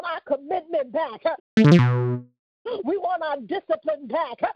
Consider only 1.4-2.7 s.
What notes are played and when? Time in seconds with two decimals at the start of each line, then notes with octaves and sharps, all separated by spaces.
1.57 A3
1.64 D3
1.72 F3
1.79 B2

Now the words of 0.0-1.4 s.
our commitment back.